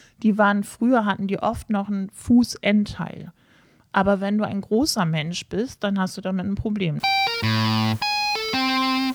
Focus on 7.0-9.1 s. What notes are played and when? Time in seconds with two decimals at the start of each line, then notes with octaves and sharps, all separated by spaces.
7.04 G5
7.27 A#4
7.43 A2
8.02 G#5
8.35 A4
8.54 C4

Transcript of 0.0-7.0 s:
die waren früher hatten die oft noch einen Fußendteil. Aber wenn du ein großer Mensch bist, dann hast du damit ein Problem.